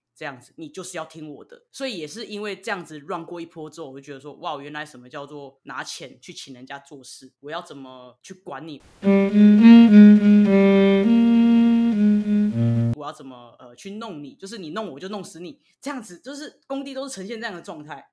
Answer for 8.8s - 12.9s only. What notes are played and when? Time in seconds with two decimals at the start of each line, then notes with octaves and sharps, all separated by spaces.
9.04 G3
9.33 G#3
9.62 A#3
9.91 G#3
10.21 G#3
10.49 G3
11.08 A#3
11.96 G#3
12.25 G#3
12.54 A#2